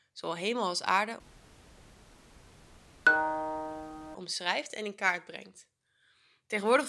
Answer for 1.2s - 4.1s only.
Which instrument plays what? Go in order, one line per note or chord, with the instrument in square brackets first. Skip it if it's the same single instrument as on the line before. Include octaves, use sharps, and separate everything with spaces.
[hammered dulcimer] D#3 [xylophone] F#6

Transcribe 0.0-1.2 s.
zowel hemel als aarde,